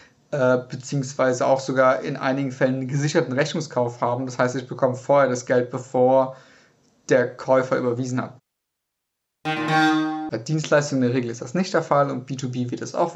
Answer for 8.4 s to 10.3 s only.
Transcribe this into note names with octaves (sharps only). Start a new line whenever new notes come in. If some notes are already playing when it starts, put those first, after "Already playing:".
D#3
A#2
D#3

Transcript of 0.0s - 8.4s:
äh, beziehungsweise auch sogar in einigen Fällen einen gesicherten Rechnungskauf haben. Das heißt, ich bekomme vorher das Geld, bevor der Käufer überwiesen hat.